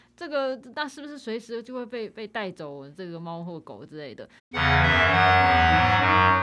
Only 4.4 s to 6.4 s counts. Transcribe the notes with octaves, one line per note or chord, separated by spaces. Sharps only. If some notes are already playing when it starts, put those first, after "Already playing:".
E2 C#3 E3 F#5
F#2 E3 E5
F#2 F#3 F#5
E2 E3
G#2 F#3
F#2 F#3